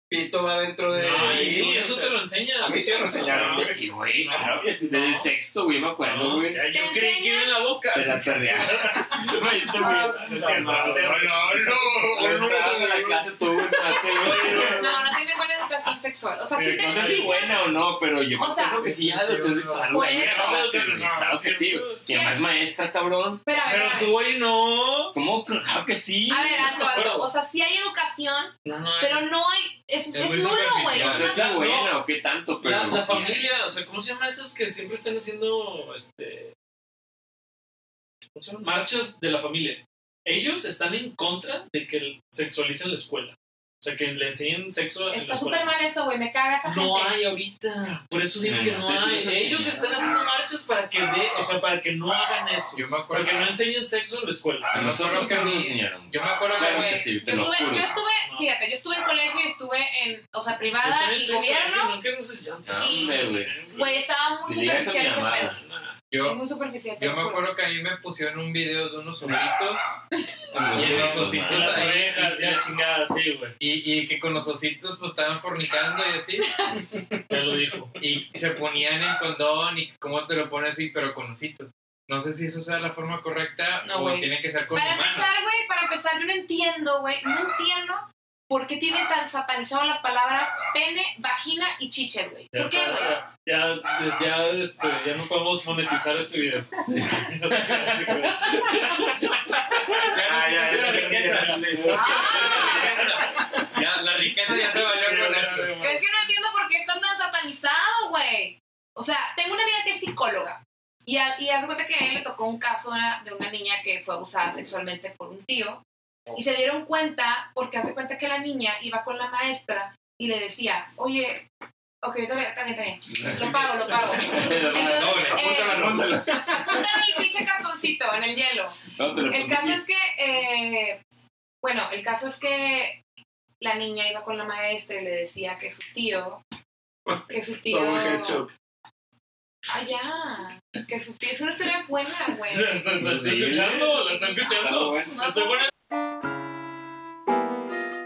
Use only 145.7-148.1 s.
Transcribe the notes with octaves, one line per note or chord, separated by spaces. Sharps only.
D4 F5 A#5
C#3 E4 F6
G3 A#3 B3 E4 G4 G#5
F4 D#5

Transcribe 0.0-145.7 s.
Pito va dentro de... Ay, ahí, y eso te lo enseñan. A mí sí me lo enseñaron. No, Sí, güey, No, claro que sí. no. Desde el sexto, güey, me acuerdo, güey. Yo creí que iba en la boca. Te la perreaba. No. No no sexual. O sea, sí te No sé si buena o no, pero yo O sea, creo que sí, ya sexual, por güey. eso. Claro que sí, que sí. Y además maestra, cabrón. Pero a ver, Pero a ver. tú, güey, no. ¿Cómo? Claro que sí. A ver, alto, alto. Pero- O sea, sí hay educación, No, no. pero no hay. Es, es, nulo, güey. Es buena o qué tanto, pero. La, familia, o sea, ¿cómo se llama esos que siempre están haciendo este marchas de la familia? Ellos están en contra de que sexualicen la escuela. O sea, que le enseñen sexo Está súper mal eso, güey. Me caga esa No gente. hay ahorita. Por eso digo que no sí hay. los Ellos están haciendo marchas para que de, o sea, para que no hagan eso. Yo me acuerdo Para que no enseñen sexo en la escuela. A nosotros que nos enseñaron. Yo me acuerdo No, que Claro que sí, te yo, lo estuve, juro. yo estuve, No. fíjate, yo estuve en colegio y estuve en, o sea, privada y en colegio, gobierno. Nunca nos enseñaron No, güey. Güey, estaba muy superficial ese pedo. Es yo, muy superficial. yo me acuerdo que a mí me pusieron un video de unos ositos y los ositos, ositos las ahí- orejas, ya chingadas, sí, güey. y, y que con los ositos pues estaban fornicando y así Ya lo dijo. y se ponían el condón y cómo te lo pones así pero con ositos. No sé si eso sea la forma correcta No, o tiene que ser con Para humanos. empezar, güey, para empezar, yo no entiendo, güey, no entiendo por qué tienen tan satanizado las palabras pene, vagina y chiche, güey. Ya ¿Por qué, güey? ya, ya, ya, este, ya no podemos monetizar este video. Ya, ya, ya, ya, ya. Ya, la riqueza ya se valió con esto. es que no entiendo por qué están tan satanizados, güey. O sea, tengo una amiga que es psicóloga. Y, a- y haz de cuenta que a él le tocó un caso de- de una niña que fue abusada sexualmente por un tío. Y se dieron cuenta, porque hace cuenta que la niña iba con la maestra y le decía, oye, ok, está bien, está bien. Lo pago, lo pago. Entonces, eh, el pinche cartoncito en el hielo. Te El caso es que, eh, bueno, el caso es que la niña iba con la maestra y le decía que su tío, que su tío, ah ya, que su tío, es una historia buena, güey. La estoy la estoy escuchando, la Está escuchando.